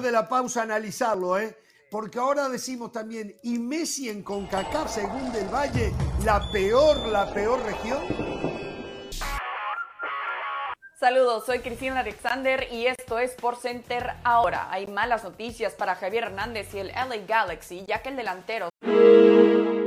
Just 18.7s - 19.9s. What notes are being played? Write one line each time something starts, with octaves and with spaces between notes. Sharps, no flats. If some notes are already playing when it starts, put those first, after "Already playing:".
G#3 A#3 E4 G#4 A#4